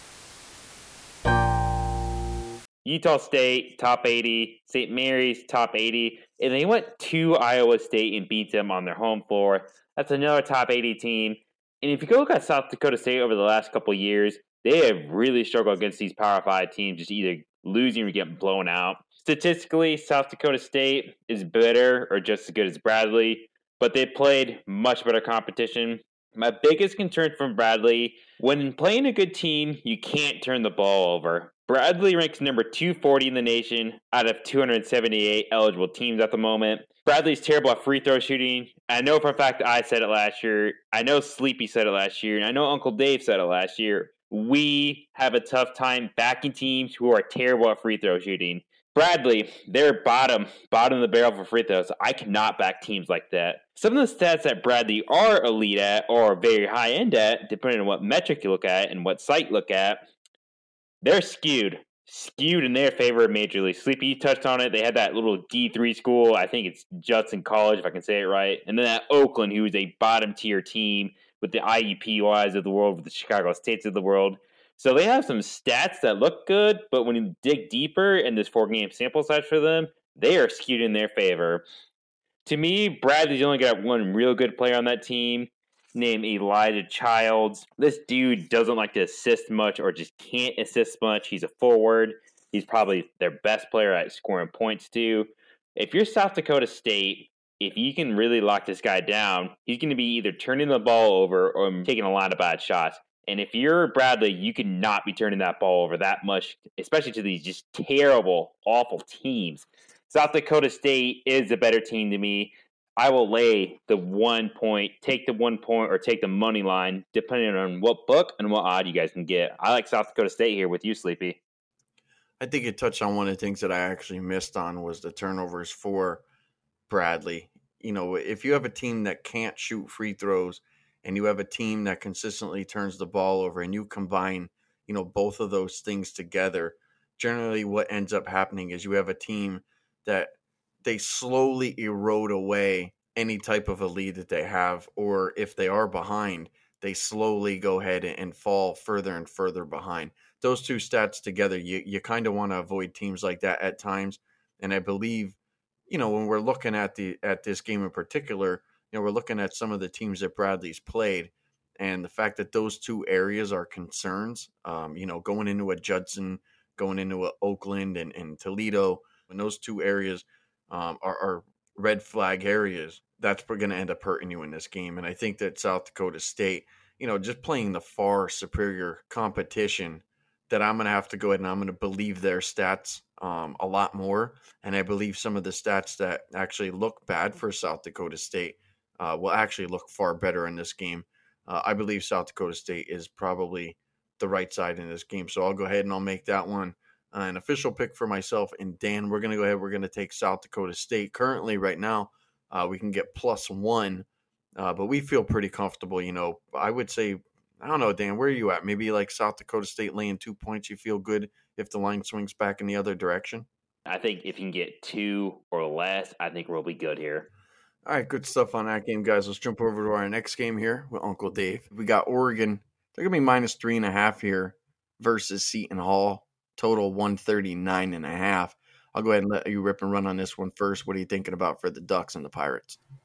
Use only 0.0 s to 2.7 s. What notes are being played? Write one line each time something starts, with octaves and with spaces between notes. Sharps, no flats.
A#1 A#2 G5